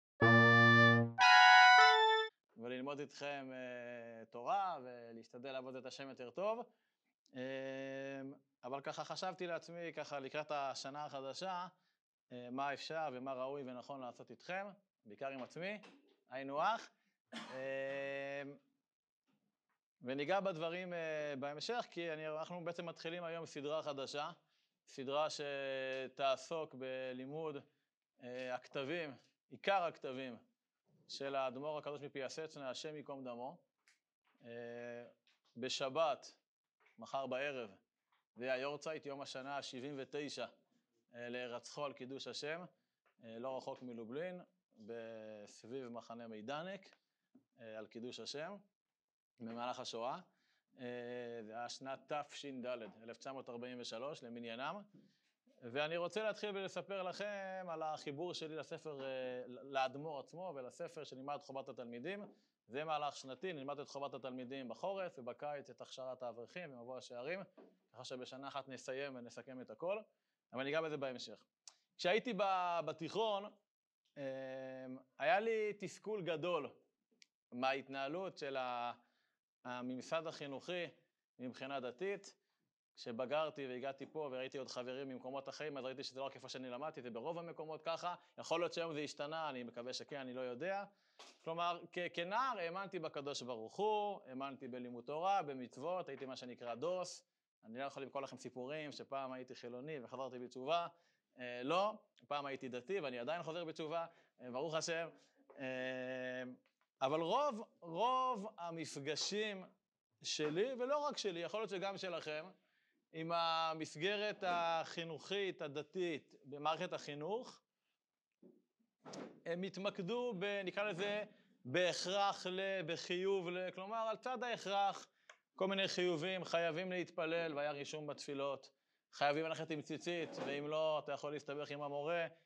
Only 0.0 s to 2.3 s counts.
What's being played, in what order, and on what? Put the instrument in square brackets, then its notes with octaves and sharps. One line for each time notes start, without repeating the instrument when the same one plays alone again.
[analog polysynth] A#2 [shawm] D5
[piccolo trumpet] F#5 [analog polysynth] G#5 A#5 F6 [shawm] B5
[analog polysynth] A4 A6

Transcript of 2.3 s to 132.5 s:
וללמוד איתכם אה, תורה ולהשתדל לעבוד את השם יותר טוב. אבל ככה חשבתי לעצמי, ככה לקראת השנה החדשה, מה אפשר ומה ראוי ונכון לעשות איתכם, בעיקר עם עצמי. היינו הך. אמ, וניגע בדברים אה, בהמשך, כי אני, אנחנו בעצם מתחילים היום סדרה חדשה, סדרה שתעסוק בלימוד אה, הכתבים, עיקר הכתבים של האדמו"ר הקדוש מפיאסצנה, השם ייקום דמו. אה, בשבת, מחר בערב, זה היורצייט, יום השנה ה-79 להירצחו על קידוש השם, לא רחוק מלובלין, בסביב מחנה מידנק, על קידוש השם, במהלך השואה. אה, זה היה שנת תש"ד, 1943, למניינם. ואני רוצה להתחיל ולספר לכם על החיבור שלי לספר, אה, לאדמו"ר עצמו ולספר שנלמד חובת התלמידים. זה מהלך שנתי, נלמד את חובת התלמידים בחורף, ובקיץ את הכשרת האברכים ומבוא השערים, ככה שבשנה אחת נסיים ונסכם את הכל, אבל ניגע בזה בהמשך. כשהייתי בתיכון, היה לי תסכול גדול מההתנהלות של הממסד החינוכי מבחינה דתית. כשבגרתי והגעתי פה וראיתי עוד חברים ממקומות אחרים, אז ראיתי שזה לא רק איפה שאני למדתי, זה ברוב המקומות ככה. יכול להיות שהיום זה השתנה, אני מקווה שכן, אני לא יודע. כלומר, כנער האמנתי בקדוש ברוך הוא, האמנתי בלימוד תורה, במצוות, הייתי מה שנקרא דוס. אני לא יכול למכור לכם סיפורים שפעם הייתי חילוני וחזרתי בתשובה. אה, לא, פעם הייתי דתי ואני עדיין חוזר בתשובה, אה, ברוך השם. אה, אבל רוב, רוב המפגשים שלי, ולא רק שלי, יכול להיות שגם שלכם, עם המסגרת החינוכית, הדתית, במערכת החינוך, הם התמקדו, ב, נקרא לזה, בהכרח ל, בחיוב ל, כלומר, על צד ההכרח, כל מיני חיובים, חייבים להתפלל, והיה רישום בתפילות. חייבים ללכת עם ציצית, ואם לא, אתה יכול להסתבך עם המורה,